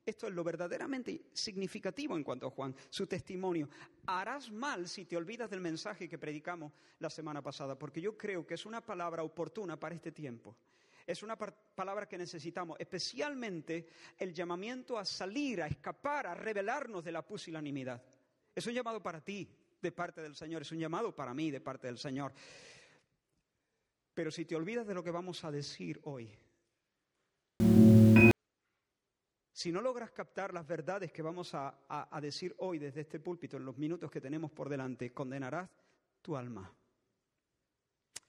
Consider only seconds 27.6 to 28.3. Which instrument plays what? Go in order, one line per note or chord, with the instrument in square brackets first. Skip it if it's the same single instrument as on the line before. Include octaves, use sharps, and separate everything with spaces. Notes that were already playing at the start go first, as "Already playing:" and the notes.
Already playing: [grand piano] A2 F#3
A2
A#2 D#7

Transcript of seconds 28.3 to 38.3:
si no logras captar las verdades que vamos a, decir hoy desde este púlpito, en los minutos que tenemos por delante, condenarás tu alma.